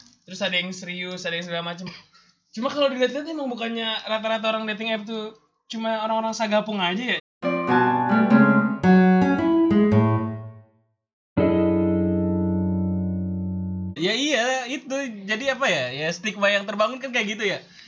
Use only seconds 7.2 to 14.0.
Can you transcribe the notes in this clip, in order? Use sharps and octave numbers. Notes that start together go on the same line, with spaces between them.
F3 C4 D5
G2 B2 F#4 G#5 A5
G3 A3 G4
C#3 G#3 A3 C4
F#3
C#4
E4
G#3
A2
F#2 D4 E4 G#4 A4 D#5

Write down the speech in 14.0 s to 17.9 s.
ya iya itu. Jadi apa ya? Ya stigma yang terbangun kan kayak gitu ya.